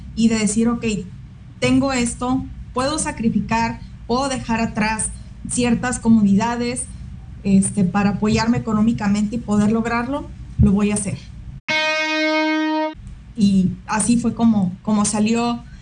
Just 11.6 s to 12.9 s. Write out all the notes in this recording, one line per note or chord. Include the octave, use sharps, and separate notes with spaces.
D#4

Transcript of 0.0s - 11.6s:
y de decir, ok, tengo esto, puedo sacrificar, puedo dejar atrás ciertas comodidades este, para apoyarme económicamente y poder lograrlo, lo voy a hacer.